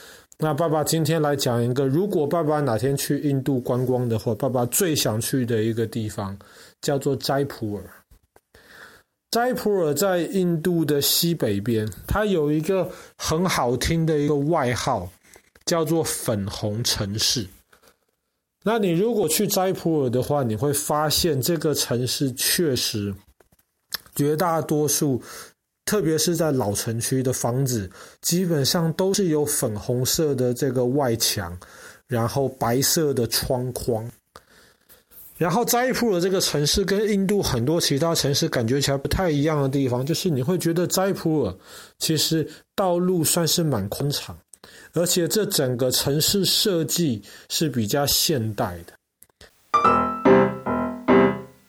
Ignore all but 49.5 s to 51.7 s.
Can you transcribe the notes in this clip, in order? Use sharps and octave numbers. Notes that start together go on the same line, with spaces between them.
D6
E1 E6
E2 C3 G3 C4
E1
E2 C3 G3 C4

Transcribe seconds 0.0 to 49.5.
那爸爸今天来讲一个，如果爸爸哪天去印度观光的话，爸爸最想去的一个地方叫做斋普尔。斋普尔在印度的西北边，它有一个很好听的一个外号，叫做“粉红城市”。那你如果去斋普尔的话，你会发现这个城市确实绝大多数。特别是在老城区的房子，基本上都是有粉红色的这个外墙，然后白色的窗框。然后斋普尔这个城市跟印度很多其他城市感觉起来不太一样的地方，就是你会觉得斋普尔其实道路算是蛮宽敞，而且这整个城市设计是比较现代的。